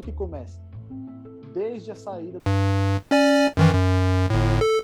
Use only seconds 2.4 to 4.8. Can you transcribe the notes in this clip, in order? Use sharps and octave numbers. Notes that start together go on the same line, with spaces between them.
G2
C#4 D5 G#5
F#2 D#3 E3
F#2
G1 A2
A4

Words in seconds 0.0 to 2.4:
que começa? Desde a saída